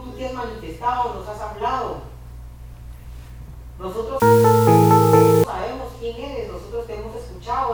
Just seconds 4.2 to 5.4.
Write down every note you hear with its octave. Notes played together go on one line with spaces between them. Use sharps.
A2 A#4
A4
E3 G#4
A4
E3 A4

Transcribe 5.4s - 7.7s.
sabemos quién eres, nosotros te hemos escuchado,